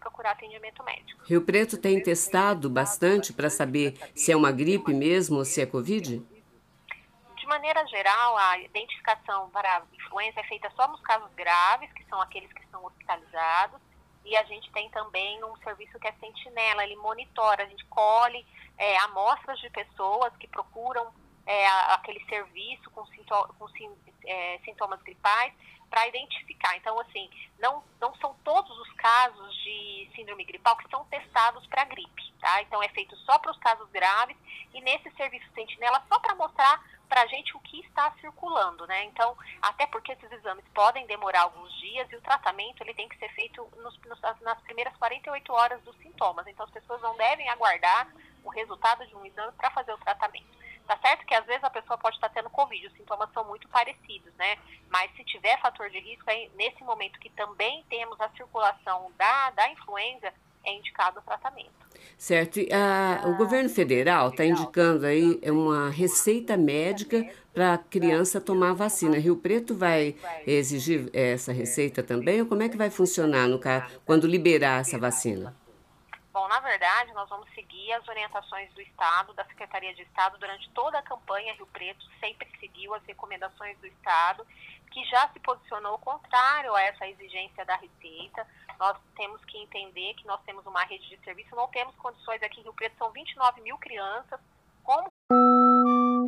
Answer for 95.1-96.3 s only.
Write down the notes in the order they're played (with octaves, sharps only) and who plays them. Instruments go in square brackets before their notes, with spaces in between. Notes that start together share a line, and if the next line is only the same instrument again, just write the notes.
[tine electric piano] B3 [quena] E6
[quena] D6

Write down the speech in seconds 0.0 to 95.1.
procurar atendimento médico. Rio Preto tem testado bastante para saber se é uma gripe mesmo ou se é Covid? De maneira geral, a identificação para a influenza é feita só nos casos graves, que são aqueles que são hospitalizados, e a gente tem também um serviço que é sentinela, ele monitora, a gente colhe é, amostras de pessoas que procuram é, aquele serviço com, com é, sintomas gripais para identificar. Então, assim, não, não são todos os casos de síndrome gripal que são testados para gripe, tá? Então, é feito só para os casos graves e nesse serviço sentinela só para mostrar para a gente o que está circulando, né? Então, até porque esses exames podem demorar alguns dias e o tratamento ele tem que ser feito nos, nos, nas primeiras 48 horas dos sintomas. Então, as pessoas não devem aguardar o resultado de um exame para fazer o tratamento. Tá certo que às vezes a pessoa pode estar tendo Covid, os sintomas são muito parecidos, né? Mas se tiver fator de risco, aí, nesse momento que também temos a circulação da, da influenza, é indicado o tratamento. Certo. E a, o governo federal está indicando aí uma receita médica para a criança tomar vacina. Rio Preto vai exigir essa receita também? Ou como é que vai funcionar no caso, quando liberar essa vacina? Bom, na verdade, nós vamos seguir as orientações do Estado, da Secretaria de Estado, durante toda a campanha Rio Preto, sempre seguiu as recomendações do Estado, que já se posicionou contrário a essa exigência da Receita. Nós temos que entender que nós temos uma rede de serviço, não temos condições aqui em Rio Preto, são 29 mil crianças. Como